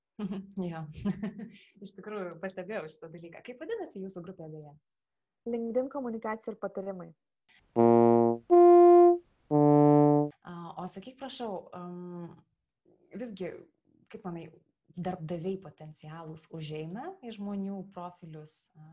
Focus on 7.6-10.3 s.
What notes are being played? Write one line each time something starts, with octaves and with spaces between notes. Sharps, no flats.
A#2
F4
D3